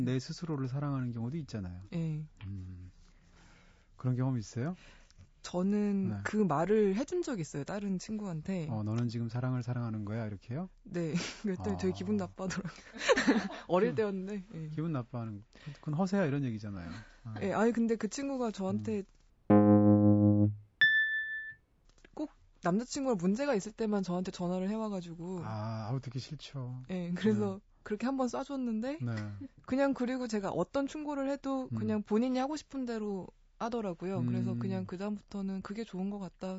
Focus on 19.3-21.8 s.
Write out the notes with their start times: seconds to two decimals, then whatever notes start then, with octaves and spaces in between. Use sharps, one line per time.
19.50 G#2
20.81 A6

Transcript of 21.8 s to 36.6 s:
꼭 남자친구가 문제가 있을 때만 저한테 전화를 해와가지고. 아, 아우 듣기 싫죠. 예, 그래서 그렇게 한번 쏴줬는데 네. 그냥 그리고 제가 어떤 충고를 해도 음. 그냥 본인이 하고 싶은 대로 하더라고요. 그래서 음. 그냥 그 다음부터는 그게 좋은 것 같다.